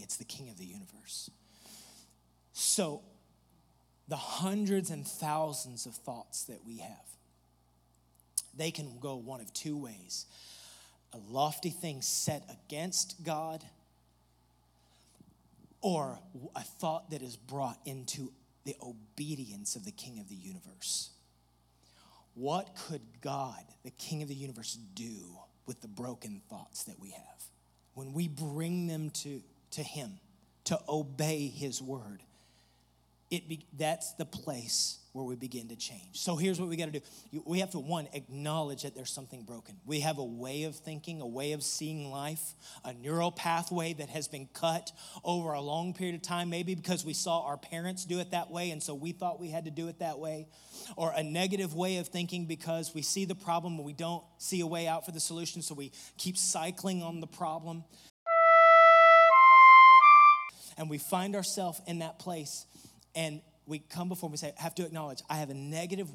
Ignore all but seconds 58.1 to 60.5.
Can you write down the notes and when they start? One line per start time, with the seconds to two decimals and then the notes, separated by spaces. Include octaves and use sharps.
58.29 E5
59.31 C6
60.01 D6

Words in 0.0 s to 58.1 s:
It's the king of the universe. So, the hundreds and thousands of thoughts that we have, they can go one of two ways a lofty thing set against God or a thought that is brought into the obedience of the King of the universe. What could God, the King of the universe, do with the broken thoughts that we have? When we bring them to, to Him to obey His word, it be, that's the place where we begin to change. So here's what we got to do. We have to, one, acknowledge that there's something broken. We have a way of thinking, a way of seeing life, a neural pathway that has been cut over a long period of time, maybe because we saw our parents do it that way, and so we thought we had to do it that way, or a negative way of thinking because we see the problem and we don't see a way out for the solution, so we keep cycling on the problem,